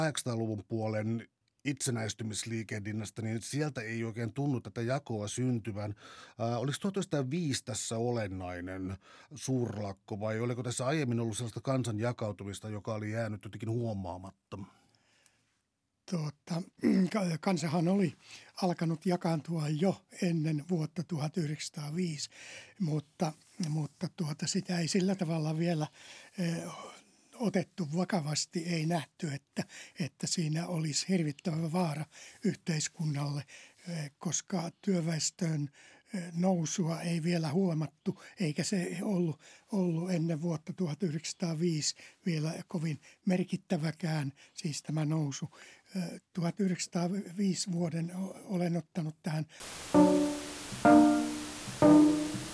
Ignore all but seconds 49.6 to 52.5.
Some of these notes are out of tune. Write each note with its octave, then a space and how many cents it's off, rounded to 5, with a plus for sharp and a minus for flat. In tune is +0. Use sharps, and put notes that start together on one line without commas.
F#3 -15 D4 +0
A#3 +0 D4 +35 F5 +0
E3 -15 G3 +20 D4 +45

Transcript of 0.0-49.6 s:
1800-luvun puolen itsenäistymisliikehdinnästä, niin sieltä ei oikein tunnu tätä jakoa syntyvän. Äh, oliko 1905 tässä olennainen suurlakko vai oliko tässä aiemmin ollut sellaista kansan jakautumista, joka oli jäänyt jotenkin huomaamatta? tuota, kansahan oli alkanut jakaantua jo ennen vuotta 1905, mutta, mutta tuota, sitä ei sillä tavalla vielä eh, otettu vakavasti, ei nähty, että, että siinä olisi hirvittävä vaara yhteiskunnalle, eh, koska työväestön eh, nousua ei vielä huomattu, eikä se ollut, ollut ennen vuotta 1905 vielä kovin merkittäväkään, siis tämä nousu. 1905 eh, vuoden olen ottanut tähän